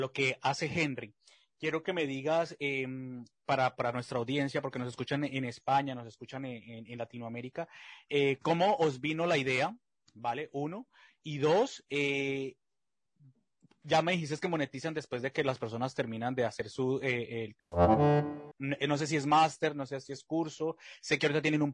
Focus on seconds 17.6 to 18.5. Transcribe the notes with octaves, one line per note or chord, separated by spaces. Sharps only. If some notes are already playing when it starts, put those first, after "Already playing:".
F2
A2
D3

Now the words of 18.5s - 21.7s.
no sé si es máster, no sé si es curso, sé que ahorita tienen un